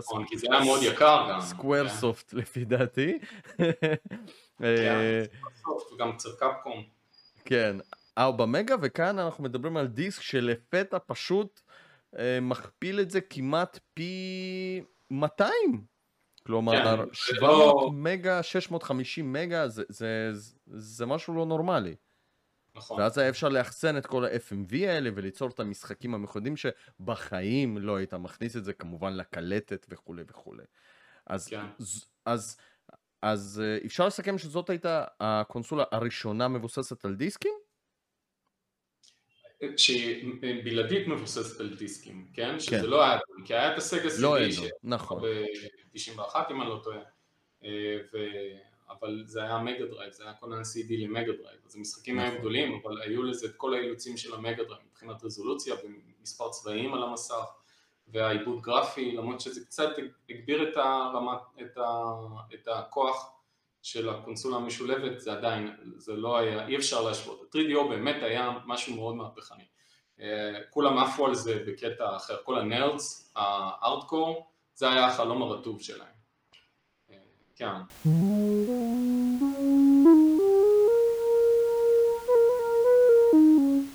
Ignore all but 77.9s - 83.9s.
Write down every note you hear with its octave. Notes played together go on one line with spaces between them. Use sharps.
D#3
E3
G3
G#3
B3
A#3
B3
C#4
E4
D#4
G4
G#4
A#4
B4
A#4
B4
A#4
B4
A#4
D#4
C#4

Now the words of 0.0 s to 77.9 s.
סקוור. נכון, כי זה היה מאוד יקר גם. סקוואר סופט כן. לפי דעתי. כן, וגם קצת קפקום. כן, ארבע מגה, וכאן אנחנו מדברים על דיסק שלפתע פשוט אה, מכפיל את זה כמעט פי 200. כלומר, כן, 700 לא... מגה, 650 מגה, זה, זה, זה, זה משהו לא נורמלי. נכון. ואז היה אפשר לאחסן את כל ה-FMV האלה וליצור את המשחקים המיוחדים שבחיים לא היית מכניס את זה כמובן לקלטת וכולי וכולי. אז, כן. אז, אז, אז אה, אפשר לסכם שזאת הייתה הקונסולה הראשונה מבוססת על דיסקים? שהיא בלעדית מבוססת על דיסקים, כן? שזה כן. לא היה, כי היה את הסגה CD, לא נכון. ב-91 אם אני לא טועה, אה, ו... אבל זה היה מגה דרייב, זה היה כונן CD למגה דרייב, אז המשחקים נכון. היו גדולים, אבל היו לזה את כל האילוצים של המגה דרייב, מבחינת רזולוציה ומספר צבעים על המסך, והעיבוד גרפי, למרות שזה קצת הגביר את, הרמת, את, ה, את הכוח של הקונסולה המשולבת זה עדיין, זה לא היה, אי אפשר להשוות. ה-3DO באמת היה משהו מאוד מהפכני. אה, כולם עפו על זה בקטע אחר, כל ה nerds, hardcore, זה היה החלום הרטוב שלהם. אה, כן,